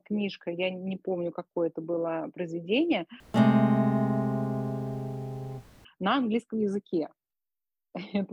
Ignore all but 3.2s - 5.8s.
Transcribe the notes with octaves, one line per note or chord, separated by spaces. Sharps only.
C3 G#3 A3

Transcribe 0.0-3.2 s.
книжка, я не помню, какое это было произведение,